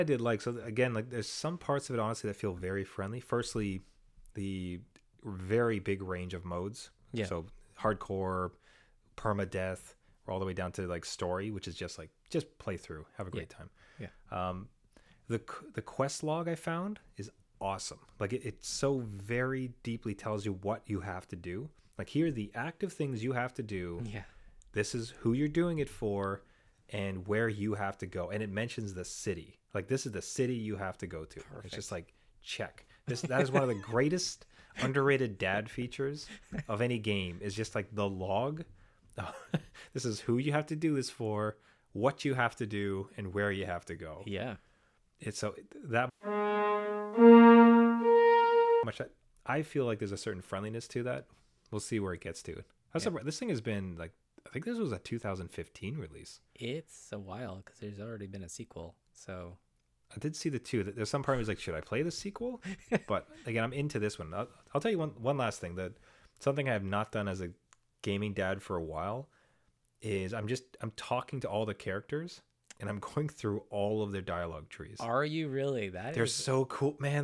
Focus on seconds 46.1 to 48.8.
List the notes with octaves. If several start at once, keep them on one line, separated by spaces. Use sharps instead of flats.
G#3
A#3
A#4